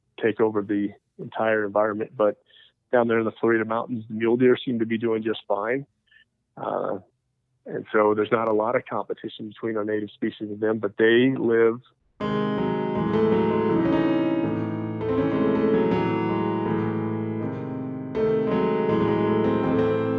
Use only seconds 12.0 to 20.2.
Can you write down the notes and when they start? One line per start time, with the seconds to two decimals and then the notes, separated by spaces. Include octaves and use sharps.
12.20 C3 D#3 G#3
12.58 F#3
12.95 A2 E3 G#3
13.14 A3
13.32 F#3
13.50 G#3
13.69 C3 E3 E4
13.76 D#4
13.85 C#4
13.92 D#4
14.44 A2 E3
15.01 A3
15.09 C4
15.17 C3 E3 C#4
15.32 G#3
15.36 A3
15.55 A3
15.74 F#3
15.91 A2 E3 F#3
16.29 G#3
16.66 A2 E3
17.40 C3 D#3
18.15 C3 D#3 A3
18.47 G#3
18.51 F#3
18.89 A2 E3 G#3
19.00 F#3
19.08 G#3
19.26 A3
19.44 C4
19.63 A2 E3 C4
19.71 A3
19.79 C4